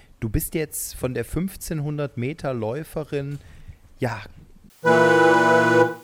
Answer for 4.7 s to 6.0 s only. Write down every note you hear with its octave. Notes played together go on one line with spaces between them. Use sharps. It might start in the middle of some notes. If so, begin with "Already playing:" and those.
A#2 E3 B4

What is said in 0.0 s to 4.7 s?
Du bist jetzt von der 1500 Meter Läuferin ja